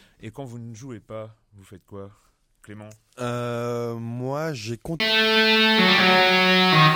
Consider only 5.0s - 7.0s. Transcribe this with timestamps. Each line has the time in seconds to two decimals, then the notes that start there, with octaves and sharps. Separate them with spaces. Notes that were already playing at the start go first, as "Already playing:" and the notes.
Already playing: A3
5.78 F#3
5.89 G3
5.98 F#3
6.72 D#3